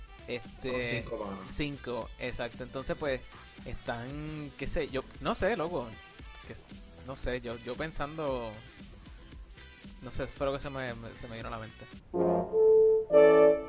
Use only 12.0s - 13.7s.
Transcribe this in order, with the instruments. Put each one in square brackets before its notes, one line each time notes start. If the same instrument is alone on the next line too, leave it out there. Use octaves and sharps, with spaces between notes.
[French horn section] F#2 F3 G#3
A4
E3 C#4 A4 D5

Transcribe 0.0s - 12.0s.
este, cinco panas. cinco, exacto. Entonces pues están, qué sé, yo no sé, loco, que, no sé, yo, yo pensando, no sé, fue lo que se me, me- se me vino a la mente.